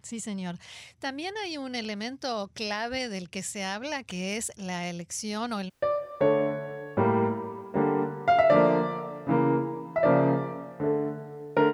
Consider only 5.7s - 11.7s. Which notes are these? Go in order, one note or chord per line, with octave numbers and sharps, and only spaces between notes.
D5
D3 A3 C#5
A2 G3 A#3
D3 G3 A#3
F5
E5
D3 F3 A#3 D5
C#3 E3 A#3
E5
C#3 F3 A#3 D5
D3 A3
D3 A3 A#4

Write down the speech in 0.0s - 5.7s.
Sí, señor. También hay un elemento clave del que se habla, que es la elección o el